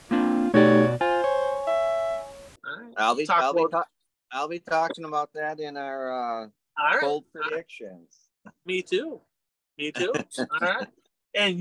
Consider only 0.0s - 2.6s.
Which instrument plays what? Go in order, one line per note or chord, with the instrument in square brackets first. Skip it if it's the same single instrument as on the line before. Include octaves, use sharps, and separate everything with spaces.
[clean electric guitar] A#3 C4 D4 [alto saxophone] F4
[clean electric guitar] B2 F#4 D5 [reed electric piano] A3 D#4 G4 [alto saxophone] C#5
[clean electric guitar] F4 [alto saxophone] C5 [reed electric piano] G#5
[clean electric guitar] C#5
[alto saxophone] E5